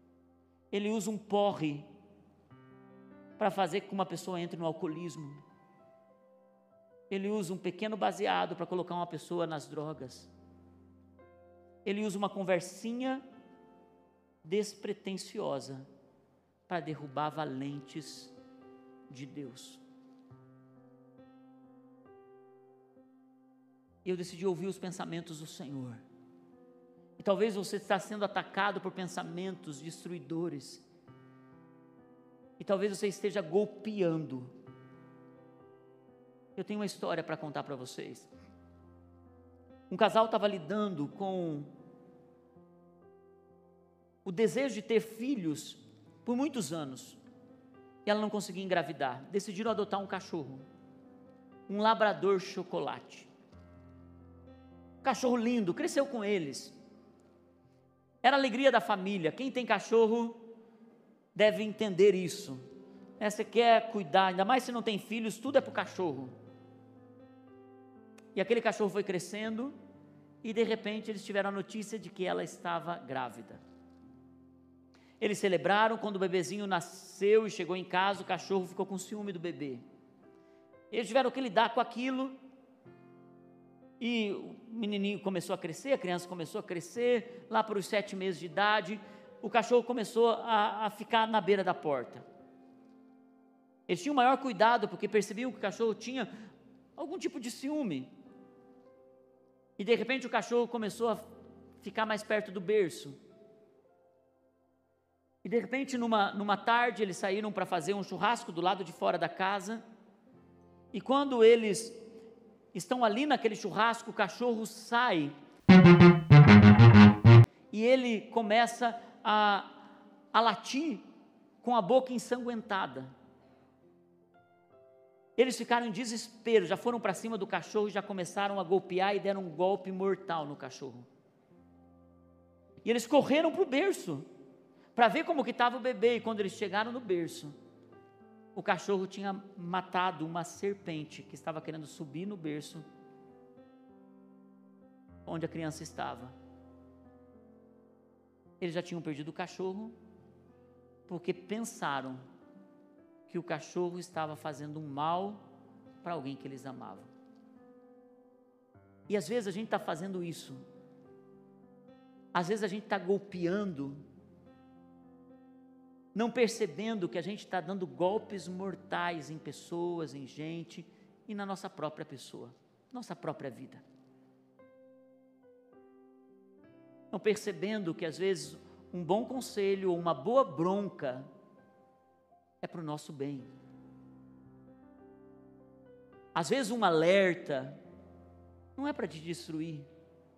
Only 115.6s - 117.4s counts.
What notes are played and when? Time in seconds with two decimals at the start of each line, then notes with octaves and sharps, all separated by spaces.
115.70 F#3
115.85 F3
116.00 F3
116.31 D3
116.48 G#2
116.62 G#2
116.79 A#2
116.94 G#2
117.25 A#2